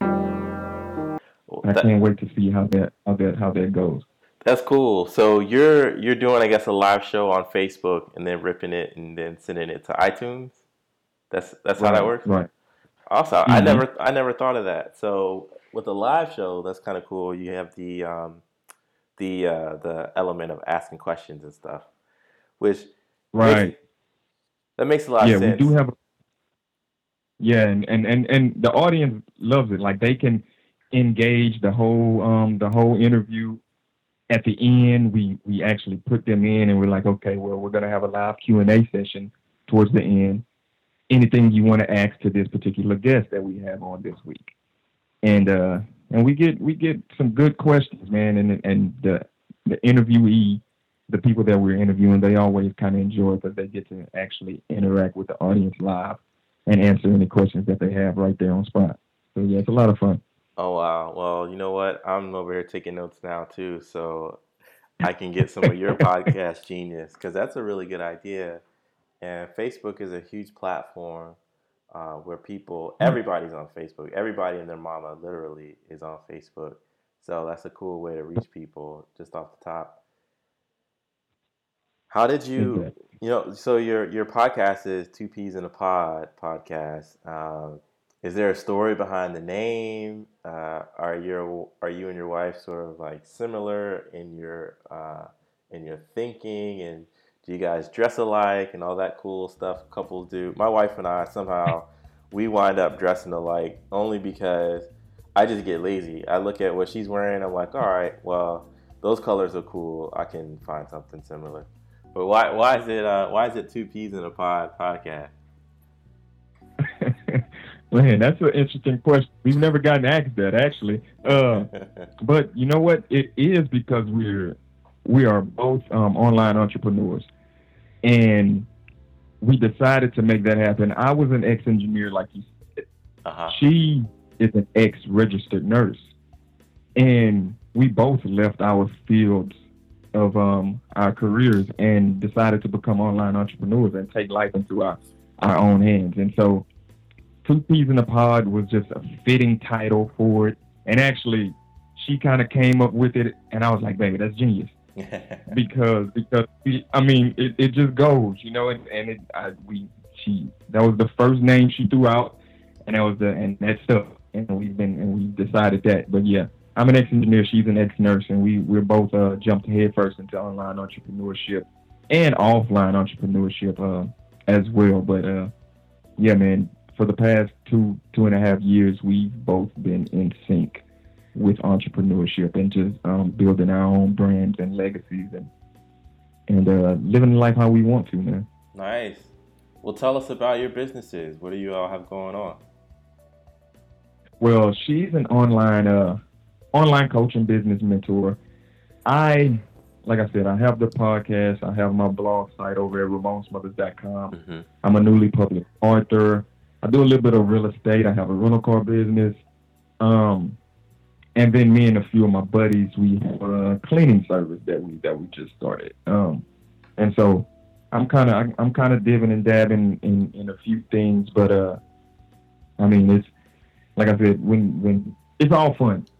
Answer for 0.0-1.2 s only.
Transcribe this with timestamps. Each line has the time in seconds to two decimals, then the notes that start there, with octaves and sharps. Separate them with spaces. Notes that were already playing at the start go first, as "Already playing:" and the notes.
0.01 F1 F2 D#3 G3
0.97 D#3